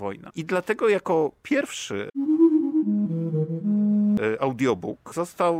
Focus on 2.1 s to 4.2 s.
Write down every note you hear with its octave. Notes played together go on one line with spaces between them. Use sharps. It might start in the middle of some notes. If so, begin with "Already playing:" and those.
C#4
D#4
E4
D#4
C#4
D#4
G#3
E3
D#3
E3
G#3